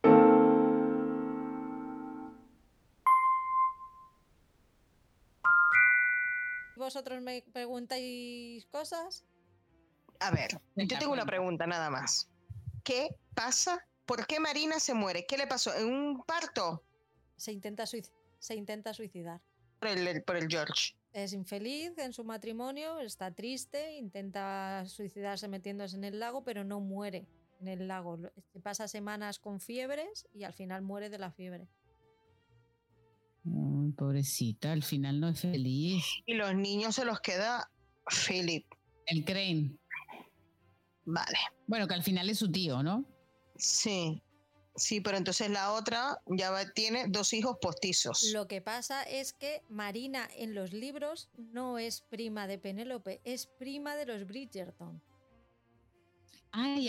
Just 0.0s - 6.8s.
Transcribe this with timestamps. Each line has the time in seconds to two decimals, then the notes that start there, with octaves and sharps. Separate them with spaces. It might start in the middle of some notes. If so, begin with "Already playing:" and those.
0.04 D#3 A#3 C4 A4
3.06 C6
5.44 C6 D#6 F6
5.72 F#6 B6 C7 D7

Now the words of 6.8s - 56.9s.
vosotros me preguntáis cosas? A ver, yo tengo una pregunta nada más. ¿Qué pasa? ¿Por qué Marina se muere? ¿Qué le pasó? ¿En un parto? Se intenta, se intenta suicidar. Por el, por el George. Es infeliz en su matrimonio, está triste, intenta suicidarse metiéndose en el lago, pero no muere en el lago. Se pasa semanas con fiebres y al final muere de la fiebre. pobrecita, al final no es feliz. Y los niños se los queda Philip. El Crane. Vale. Bueno, que al final es su tío, ¿no? Sí. Sí, pero entonces la otra ya tiene dos hijos postizos. Lo que pasa es que Marina en los libros no es prima de Penélope, es prima de los Bridgerton. Ay,